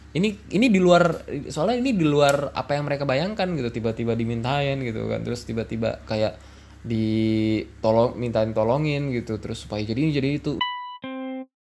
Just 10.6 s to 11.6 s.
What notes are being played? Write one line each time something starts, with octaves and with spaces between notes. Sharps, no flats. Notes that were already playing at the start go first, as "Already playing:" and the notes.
B5
C4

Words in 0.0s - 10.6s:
ini ini di luar soalnya ini di luar apa yang mereka bayangkan gitu tiba-tiba dimintain gitu kan terus tiba-tiba kayak ditolong mintain tolongin gitu. Terus supaya jadi ini jadi itu.